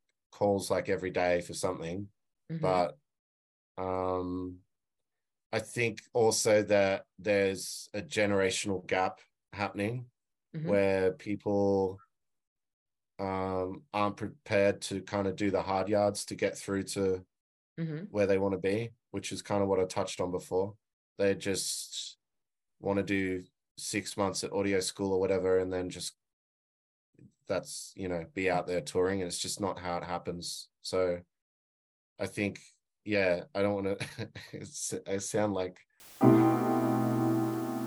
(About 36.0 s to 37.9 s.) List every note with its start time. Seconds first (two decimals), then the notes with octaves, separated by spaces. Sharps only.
36.21 B2 A3 C4 E4 G4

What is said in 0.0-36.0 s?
calls like every day for something Mhm. but um I think also that there's a generational gap happening mm-hmm. where people um, aren't prepared to kind of do the hard yards to get through to mm-hmm. where they want to be, which is kind of what I touched on before. They just want to do six months at audio school or whatever, and then just that's you know be out there touring, and it's just not how it happens. So I think yeah, I don't want to. I sound like